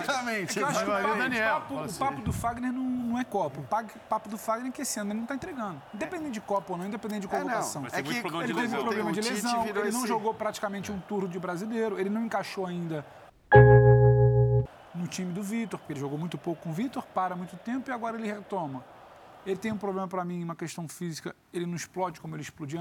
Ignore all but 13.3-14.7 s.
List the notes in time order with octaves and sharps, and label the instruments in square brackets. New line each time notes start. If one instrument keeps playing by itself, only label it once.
[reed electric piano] C2 B2 G#4 C5 G#5 G#6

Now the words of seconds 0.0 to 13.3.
Exatamente. Eu acho que o Levaria papo, o Daniel. o papo- o papo do Fagner não, não é Copa. O papo do Fagner é que esse ano ele não está entregando. Independente de Copa ou não, independente de É, não. convocação. É que Ele teve um problema de lesão, ele não jogou praticamente um turno de brasileiro, ele não encaixou ainda